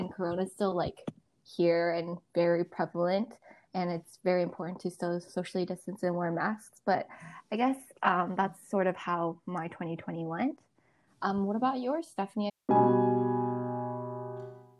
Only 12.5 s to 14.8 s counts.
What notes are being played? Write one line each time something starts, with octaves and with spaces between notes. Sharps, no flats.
B2 G3 G#5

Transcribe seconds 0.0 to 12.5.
And Corona's still like here and very prevalent. And it's very important to still socially distance and wear masks. But I guess um, that's sort of how my 2020 went. Um, what about yours, Stephanie?